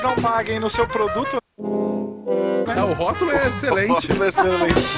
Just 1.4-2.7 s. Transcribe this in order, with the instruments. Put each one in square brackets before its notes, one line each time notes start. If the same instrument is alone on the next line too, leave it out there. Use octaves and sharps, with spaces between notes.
[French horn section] G2 C3 F3 G#3
F3 G3 C4 B4